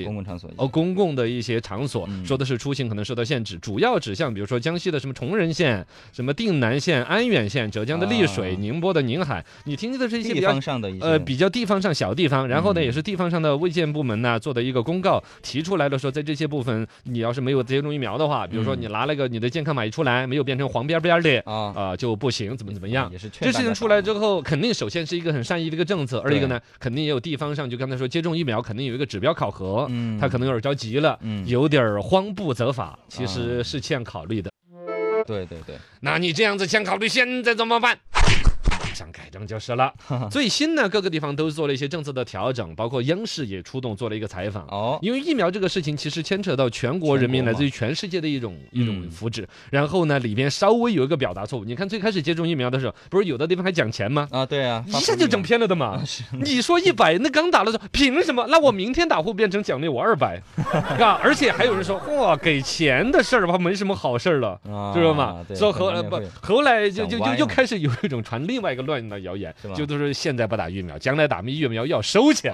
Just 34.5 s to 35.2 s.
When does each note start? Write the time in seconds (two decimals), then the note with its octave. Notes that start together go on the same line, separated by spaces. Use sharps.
34.64 F3
34.87 E4 A4
35.09 A3